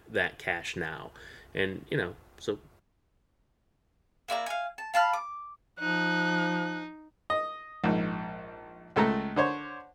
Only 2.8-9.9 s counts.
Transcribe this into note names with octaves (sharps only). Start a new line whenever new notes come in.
A#3 E4 D5 A#5
F5 G#5
A5
F5 A5 B5 F6
D6
F3 D#4 F#6
D#5
A#1 G#2
C#2 A3 A4 A#5
D3 C5 C#5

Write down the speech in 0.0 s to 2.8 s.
that cash now and you know so